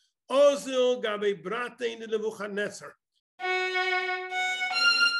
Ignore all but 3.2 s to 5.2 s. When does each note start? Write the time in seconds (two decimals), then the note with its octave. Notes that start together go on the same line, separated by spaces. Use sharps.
3.41 F#4
4.32 F#5
4.73 F6